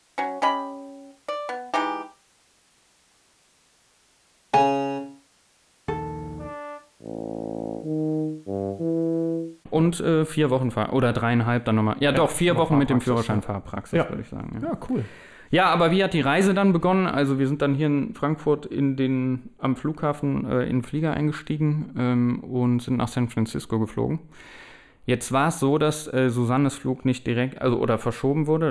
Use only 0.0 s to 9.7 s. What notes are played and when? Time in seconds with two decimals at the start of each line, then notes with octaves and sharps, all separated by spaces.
0.18 F#3 C#4
0.42 C#4 G4 D#5 B5
1.28 D5
1.49 B3
1.74 E3 G#3 D#4 G4
4.54 C#3 G#5
5.88 A#1 D#2 D#3 A4
6.39 D4
7.02 A1
7.84 D#3
8.47 G2
8.79 E3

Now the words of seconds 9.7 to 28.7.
Und äh, vier Wochen Fahr oder dreieinhalb dann nochmal. Ja, doch, vier Wochen mit dem Führerschein ja. Fahrpraxis, Ja. würde ich sagen. Ja. Ja, cool. ja, aber wie hat die Reise dann begonnen? Also wir sind dann hier in Frankfurt in den, am Flughafen äh, in den Flieger eingestiegen ähm, und sind nach San Francisco geflogen. Jetzt war es so, dass äh, Susannes Flug nicht direkt, also oder verschoben wurde.